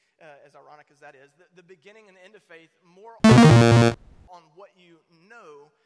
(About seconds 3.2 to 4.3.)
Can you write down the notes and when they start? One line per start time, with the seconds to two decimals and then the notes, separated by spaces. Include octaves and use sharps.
3.24 A3
3.31 B2
3.38 A#3
3.44 D#3
3.51 A#2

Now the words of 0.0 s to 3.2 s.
uh, as ironic as that is, the, the, beginning and the end of faith more